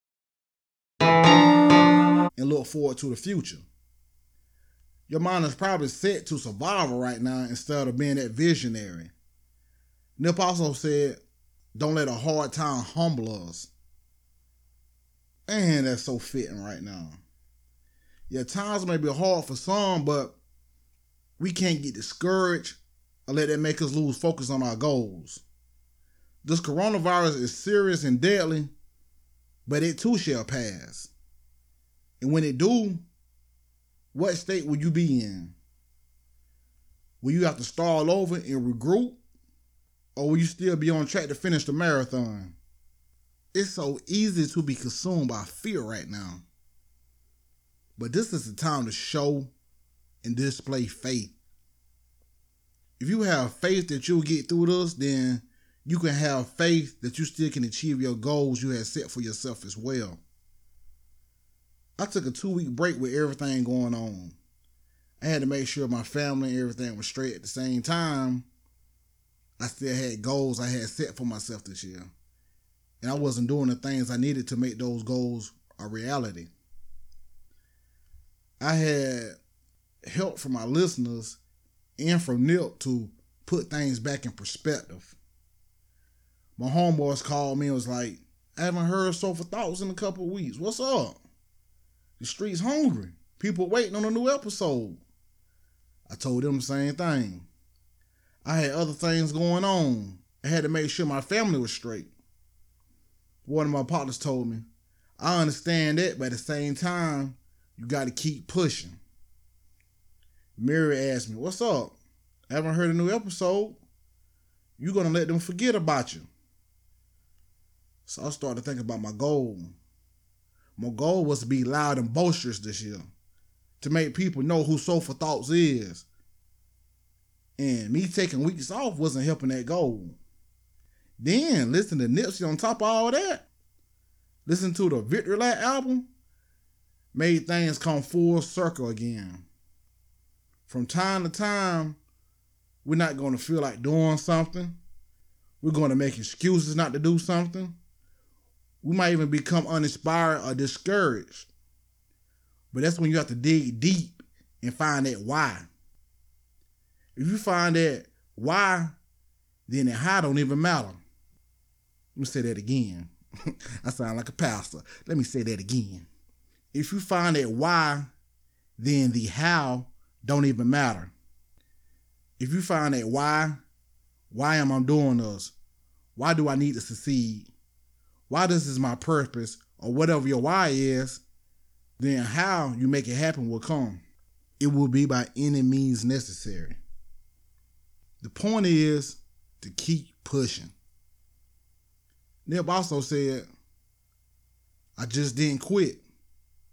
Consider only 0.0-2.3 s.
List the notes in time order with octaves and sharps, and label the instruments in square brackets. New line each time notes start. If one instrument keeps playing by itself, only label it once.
[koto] E3
[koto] F3 A#5 [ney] D4
[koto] F3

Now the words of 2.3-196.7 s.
and look forward to the future. Your mind is probably set to survival right now instead of being that visionary. Nip also said, Don't let a hard time humble us. Man, that's so fitting right now. Yeah, times may be hard for some, but we can't get discouraged or let that make us lose focus on our goals. This coronavirus is serious and deadly, but it too shall pass. And when it do, what state will you be in? Will you have to start all over and regroup? Or will you still be on track to finish the marathon? It's so easy to be consumed by fear right now. But this is the time to show and display faith. If you have faith that you'll get through this, then you can have faith that you still can achieve your goals you have set for yourself as well. I took a two week break with everything going on. I had to make sure my family and everything was straight at the same time. I still had goals I had set for myself this year. And I wasn't doing the things I needed to make those goals a reality. I had help from my listeners and from Nip to put things back in perspective. My homeboys called me and was like, I haven't heard Soulful Thoughts in a couple weeks. What's up? The streets hungry. People waiting on a new episode. I told them the same thing. I had other things going on. I had to make sure my family was straight. One of my partners told me, I understand that, but at the same time, you got to keep pushing. Mary asked me, What's up? Haven't heard a new episode. You're going to let them forget about you. So I started to think about my goal. My goal was to be loud and boisterous this year, to make people know who Soulful Thoughts is. And me taking weeks off wasn't helping that goal. Then listen to Nipsey on top of all that. Listen to the Victory Lap album. Made things come full circle again. From time to time, we're not going to feel like doing something. We're going to make excuses not to do something. We might even become uninspired or discouraged. But that's when you have to dig deep and find that why. If you find that why, then the how don't even matter. Let me say that again. I sound like a pastor. Let me say that again. If you find that why, then the how don't even matter. If you find that why, why am I doing this? Why do I need to succeed? Why this is my purpose, or whatever your why is, then how you make it happen will come. It will be by any means necessary. The point is to keep pushing. Nip also said, I just didn't quit.